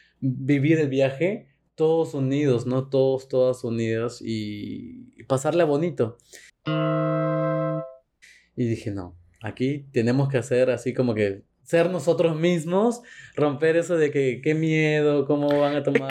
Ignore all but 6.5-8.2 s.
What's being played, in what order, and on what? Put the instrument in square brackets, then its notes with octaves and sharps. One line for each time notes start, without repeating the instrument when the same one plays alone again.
[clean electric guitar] D#3 [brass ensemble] C5 E5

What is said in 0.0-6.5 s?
vivir el viaje todos unidos, ¿no? Todos, todas unidas, y, y pasarla bonito.